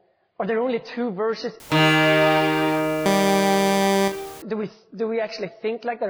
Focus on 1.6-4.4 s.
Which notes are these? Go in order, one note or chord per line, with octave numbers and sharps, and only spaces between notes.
D#3 D#4 G4
G3 G4